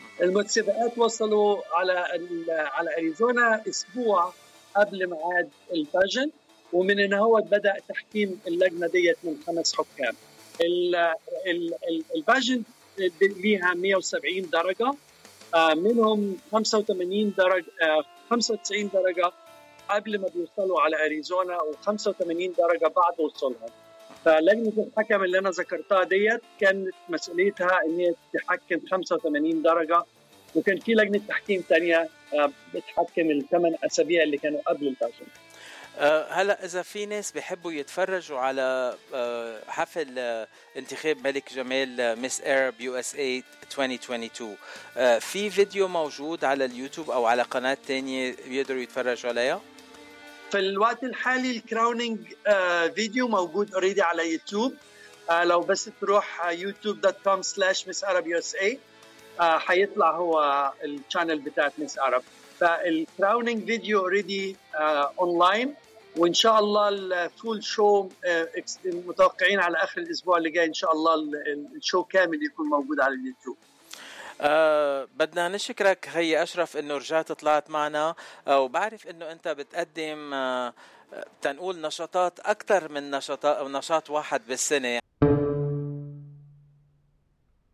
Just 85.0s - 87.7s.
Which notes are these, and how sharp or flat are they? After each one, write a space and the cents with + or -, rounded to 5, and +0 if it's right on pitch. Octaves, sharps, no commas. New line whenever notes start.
D3 -30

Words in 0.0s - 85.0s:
المتسابقات وصلوا على على أريزونا أسبوع قبل ميعاد الباجن ومن هو بدأ تحكيم اللجنة ديت من خمس حكام. ال- ال- ال- الباجن ليها 170 درجة آه، منهم 85 درجة آه، 95 درجة قبل ما بيوصلوا على أريزونا و85 درجة بعد وصولهم. فلجنة الحكم اللي أنا ذكرتها ديت كانت مسؤوليتها إن هي تحكم 85 درجة وكان في لجنة تحكيم ثانية بتحكم الثمان أسابيع اللي كانوا قبل ال pageant آه، هلا إذا في ناس بيحبوا يتفرجوا على آه، حفل آه، انتخاب ملك جمال آه، Miss Arab USA 2022 آه، في فيديو موجود على اليوتيوب أو على قناة تانية بيقدروا يتفرجوا عليها؟ في الوقت الحالي ال crowning آه، فيديو موجود already على يوتيوب. آه، لو بس تروح YouTube dot com slash Miss Arab USA حيطلع هو ال channel بتاعت Miss Arab USA فال crowning video already online وإن شاء الله ال full show متوقعين على آخر الأسبوع اللي جاي إن شاء الله ال- ال- ال show كامل يكون موجود على اليوتيوب. أه بدنا نشكرك هي أشرف إنه رجعت طلعت معنا. أه وبعرف إنه أنت بتقدم أه تنقول نشاطات أكثر من نشاط نشاط واحد بالسنة.